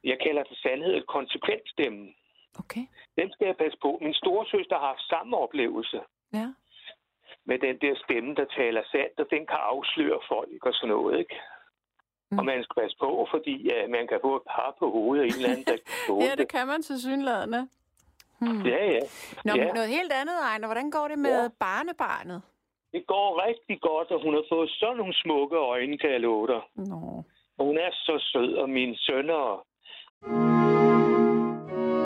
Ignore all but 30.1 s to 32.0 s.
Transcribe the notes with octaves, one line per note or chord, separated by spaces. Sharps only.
D#3 A#3 F4 G#4
A#3 D#4 F#4 C#5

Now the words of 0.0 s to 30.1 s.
Jeg kalder det sandhed konsekvensstemmen. Okay. Den skal jeg passe på. Min store søster har haft samme oplevelse. Ja. Med den der stemme, der taler sandt, og den kan afsløre folk og sådan noget, ikke? Mm. Og man skal passe på, fordi ja, man kan få et par på hovedet af en eller anden, der Ja, det kan man til synlædende. Hmm. Ja, ja. Nå, ja. noget helt andet, Ejner. Hvordan går det med ja. barnebarnet? Det går rigtig godt, og hun har fået sådan nogle smukke øjne, kan jeg love dig. Nå. Og hun er så sød, og mine sønner og